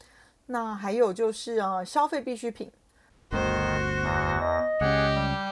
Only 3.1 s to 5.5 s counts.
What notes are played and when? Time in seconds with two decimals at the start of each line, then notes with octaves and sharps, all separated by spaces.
3.32 G1 D2 D#3 F#4 C5
4.03 E2 A#6
4.41 D#5
4.81 C#2 C#4 G4 G#4 F#5
5.16 G3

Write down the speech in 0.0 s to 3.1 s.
那还有就是啊，消费必需品